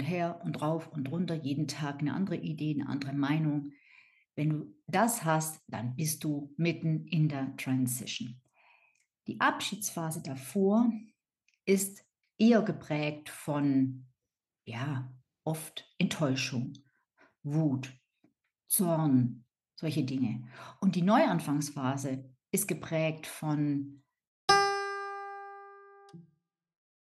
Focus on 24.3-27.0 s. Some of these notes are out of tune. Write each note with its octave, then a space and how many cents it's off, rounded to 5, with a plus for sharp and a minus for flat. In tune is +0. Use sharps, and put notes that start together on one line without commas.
G4 +30